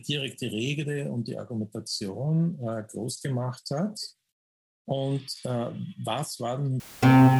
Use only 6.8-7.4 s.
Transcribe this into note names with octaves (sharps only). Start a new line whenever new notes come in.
C3 C4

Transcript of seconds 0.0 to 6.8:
direkte Rede und die Argumentation äh, groß gemacht hat. Und was waren